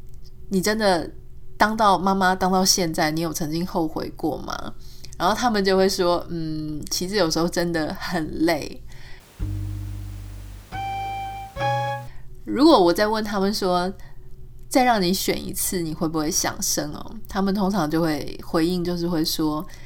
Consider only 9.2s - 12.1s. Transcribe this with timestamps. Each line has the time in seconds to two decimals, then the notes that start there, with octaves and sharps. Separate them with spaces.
9.40 G1 D#4
10.72 G#1 G5
11.56 B2 C#5 G#5